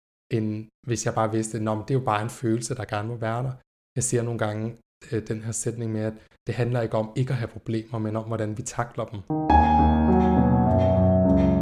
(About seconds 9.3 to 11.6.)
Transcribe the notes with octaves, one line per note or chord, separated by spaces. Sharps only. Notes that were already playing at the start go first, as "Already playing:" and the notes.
Already playing: D#3
D#2 G#5
D#2
F#3
B2
F#2
F#2
C#2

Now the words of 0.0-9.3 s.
end hvis jeg bare vidste, at det er jo bare en følelse, der gerne må være der. Jeg siger nogle gange øh, den her sætning med, at det handler ikke om ikke at have problemer, men om, hvordan vi takler dem.